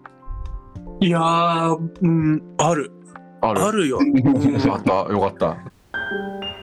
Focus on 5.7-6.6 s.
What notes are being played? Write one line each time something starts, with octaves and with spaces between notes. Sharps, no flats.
G6
G3
F7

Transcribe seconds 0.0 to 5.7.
いやー、うん、ある。あるあるよ。あったよかった。